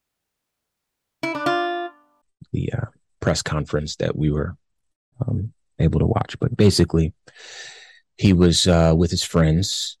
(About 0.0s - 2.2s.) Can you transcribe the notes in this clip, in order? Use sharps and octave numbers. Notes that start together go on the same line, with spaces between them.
E4
D4
F4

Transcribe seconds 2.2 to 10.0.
the uh, press conference that we were um, able to watch. But basically, he was uh, with his friends.